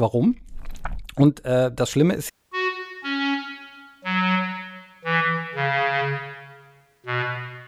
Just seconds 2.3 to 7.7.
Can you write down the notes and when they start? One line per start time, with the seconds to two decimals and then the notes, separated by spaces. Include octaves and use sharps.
2.52 F#4
3.03 C#4
4.04 F#3
5.05 E3
5.55 C#3
7.06 B2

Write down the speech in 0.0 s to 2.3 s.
warum. Und äh, das Schlimme ist